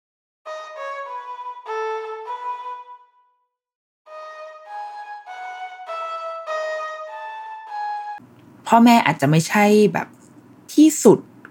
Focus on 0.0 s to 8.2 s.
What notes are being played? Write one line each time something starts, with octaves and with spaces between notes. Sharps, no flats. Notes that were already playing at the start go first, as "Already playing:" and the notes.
D#5
C#5
B4
A4
B4
D#5
G#5
F#5
E5
D#5
A5
G#5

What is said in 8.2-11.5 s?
พ่อแม่อาจจะไม่ใช่แบบที่สุด